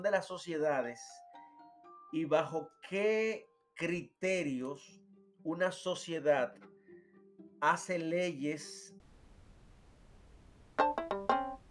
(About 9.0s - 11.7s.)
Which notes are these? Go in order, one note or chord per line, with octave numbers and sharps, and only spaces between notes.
D4 C5 A5
E4
G3
C4 C#4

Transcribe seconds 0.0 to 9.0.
de las sociedades y bajo qué criterios una sociedad hace leyes